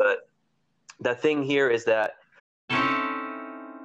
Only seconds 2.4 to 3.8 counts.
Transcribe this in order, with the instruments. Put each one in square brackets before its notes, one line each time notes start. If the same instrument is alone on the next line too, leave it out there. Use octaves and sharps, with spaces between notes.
[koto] C4 C#4 D#4 E4 A4 A5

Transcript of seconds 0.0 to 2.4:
But the thing here is that